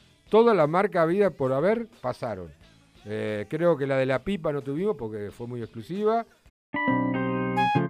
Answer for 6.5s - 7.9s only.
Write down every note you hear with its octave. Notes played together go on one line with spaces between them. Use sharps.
D4 B5
B1 C4
D#4 G4 C5
G#5
C#3 F3 A3 C5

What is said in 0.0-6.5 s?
Todas las marcas habidas por haber pasaron. Eh, creo que la de la pipa no tuvimos porque fue muy exclusiva.